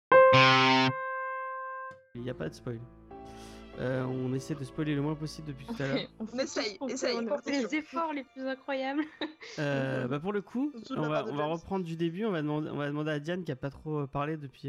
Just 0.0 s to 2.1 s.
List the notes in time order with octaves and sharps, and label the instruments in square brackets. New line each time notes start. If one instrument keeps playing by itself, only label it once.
[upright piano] C5
[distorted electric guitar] C3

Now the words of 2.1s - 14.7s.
Il n'y a pas de spoil. Euh, on essaie de spoiler le moins possible depuis tout à l'heure. On essaye, on fait- essaye, on fait les efforts les plus incroyables. Euh, bah pour le coup, on va, on va reprendre du début. On va demander, on va demander à Diane qui a pas trop parlé depuis.